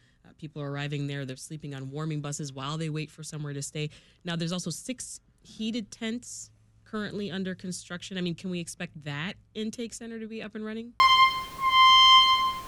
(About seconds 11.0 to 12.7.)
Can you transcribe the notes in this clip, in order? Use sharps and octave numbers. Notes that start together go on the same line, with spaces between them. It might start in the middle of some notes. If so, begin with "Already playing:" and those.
Already playing: C6
C6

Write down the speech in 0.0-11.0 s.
Uh, people are arriving there. They're sleeping on warming buses while they wait for somewhere to stay. Now, there's also six heated tents currently under construction. I mean, can we expect that intake center to be up and running?